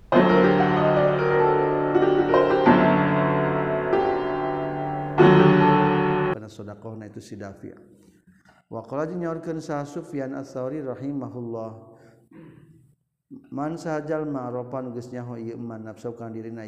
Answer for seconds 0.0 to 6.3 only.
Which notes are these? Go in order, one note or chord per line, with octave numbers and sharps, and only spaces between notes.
D2 D3 F#3 C5
A#4
G4
F#5
D#5
D5
A#4
A#4
A4
F#4
G4
F#4
A#4
C5
G4
G1 F#2 D3 F#3 A4
G4
D#2 D3 F#3 F#4
G4
A4